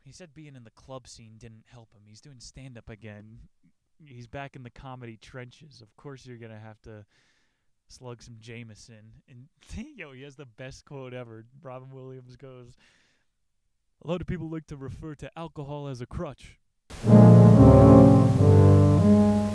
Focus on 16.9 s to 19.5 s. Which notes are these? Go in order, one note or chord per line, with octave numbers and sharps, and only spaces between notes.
A#2 D3 F3 G#3 A3
D2 A2 C3 F3 C4 C#4
G2 D3
G#3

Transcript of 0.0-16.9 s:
He said being in the club scene didn't help him. He's doing stand up again. He's back in the comedy trenches. Of course, you're going to have to slug some Jameson. And yo, he has the best quote ever. Robin Williams goes, A lot of people like to refer to alcohol as a crutch.